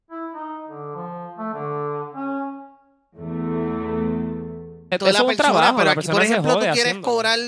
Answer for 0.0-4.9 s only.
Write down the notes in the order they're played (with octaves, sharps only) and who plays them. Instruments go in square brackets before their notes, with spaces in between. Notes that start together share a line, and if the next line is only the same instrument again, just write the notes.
[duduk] E4
D#4
D3
F3
A3
D3
C#4
[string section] E2 A3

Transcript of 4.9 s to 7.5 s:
de la es un persona, trabajo, Pero aquí, por ejemplo, tú quieres haciendo. cobrar,